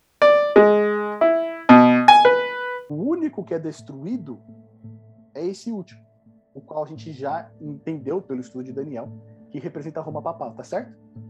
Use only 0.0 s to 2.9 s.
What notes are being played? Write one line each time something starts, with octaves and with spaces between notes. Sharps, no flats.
D5
G#3
E4
B2
G#5
B4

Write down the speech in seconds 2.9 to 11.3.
único que é destruído é esse último, o qual a gente já entendeu pelo estudo de Daniel, que representa a Roma papal, tá certo?